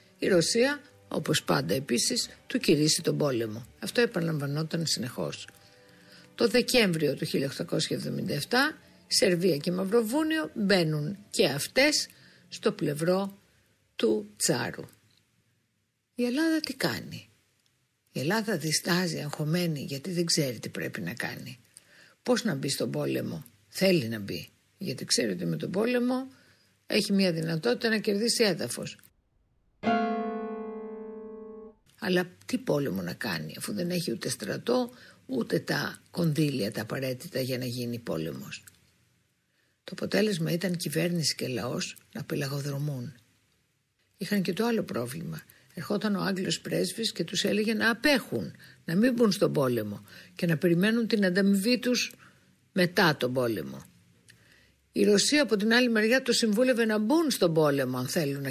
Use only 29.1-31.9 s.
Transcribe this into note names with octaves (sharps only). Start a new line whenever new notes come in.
G#3 A3 B3 F5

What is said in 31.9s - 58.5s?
Αλλά τι πόλεμο να κάνει αφού δεν έχει ούτε στρατό ούτε τα κονδύλια τα απαραίτητα για να γίνει πόλεμος. Το αποτέλεσμα ήταν κυβέρνηση και λαός να πελαγοδρομούν. Είχαν και το άλλο πρόβλημα. ερχόταν ο Άγγλος πρέσβης και τους έλεγε να απέχουν, να μην μπουν στον πόλεμο και να περιμένουν την ανταμοιβή τους μετά τον πόλεμο. Η Ρωσία από την άλλη μεριά του συμβούλευε να μπουν στον πόλεμο αν θέλουν να